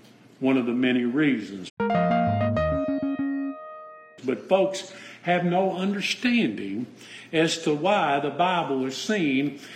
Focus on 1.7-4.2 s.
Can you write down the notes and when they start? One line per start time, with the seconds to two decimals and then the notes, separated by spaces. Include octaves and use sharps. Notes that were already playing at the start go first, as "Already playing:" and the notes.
1.80 G#3 A#4
1.90 F5
1.94 F3 D#5
2.10 A#3 F5
2.26 G#2
2.41 A#3 D#5
2.57 D#2 D#5
2.72 C#4
2.88 C#4
3.02 C#4
3.19 C#4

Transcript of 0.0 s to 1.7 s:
one of the many reasons.